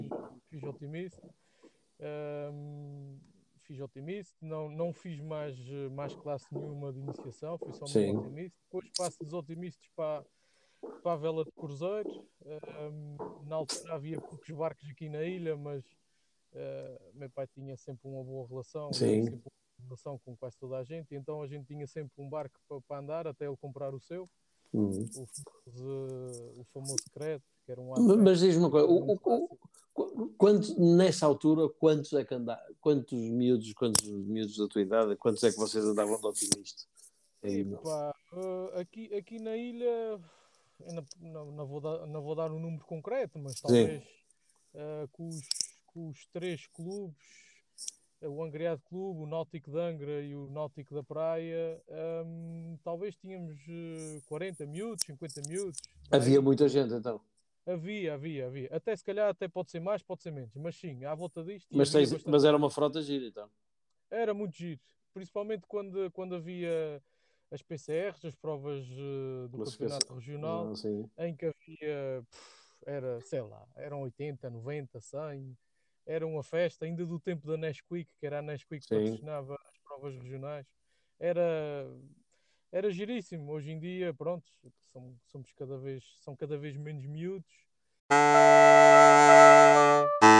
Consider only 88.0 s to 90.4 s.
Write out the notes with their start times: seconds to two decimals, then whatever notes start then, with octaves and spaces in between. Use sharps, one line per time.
88.11 D3
88.35 E5
89.28 E5
89.75 D5
90.22 A2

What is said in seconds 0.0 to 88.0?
fiz, fiz otimista. Um, fiz otimista, não, não fiz mais, mais classe nenhuma de iniciação, fui só um otimista. Depois passo dos otimistas para, para a vela de cruzeiro. Um, na altura havia poucos barcos aqui na ilha, mas uh, meu pai tinha sempre uma boa relação, sempre uma relação com quase toda a gente, então a gente tinha sempre um barco para, para andar até ele comprar o seu. Uhum. O, famoso, o famoso secreto, que era um Mas diz-me uma coisa, o, o, Quanto, nessa altura, quantos é que andavam, quantos miúdos, quantos miúdos da tua idade, quantos é que vocês andavam de otimista? Epa, uh, aqui, aqui na ilha, não, não, vou dar, não vou dar um número concreto, mas talvez uh, com, os, com os três clubes, o Angriado Clube, o Náutico de Angra e o Náutico da Praia, um, talvez tínhamos 40 miúdos, 50 miúdos. Havia muita gente então. Havia, havia, havia. Até se calhar até pode ser mais, pode ser menos. Mas sim, à volta disto. Mas, tens, mas era uma frota gira então. Era muito giro. Principalmente quando, quando havia as PCRs, as provas uh, do campeonato regional, ah, em que havia, era, sei lá, eram 80, 90, 100. Era uma festa, ainda do tempo da Nesquik, que era a Nesquik que patrocinava as provas regionais. Era era giríssimo. Hoje em dia, pronto, somos cada vez, são cada vez menos miúdos.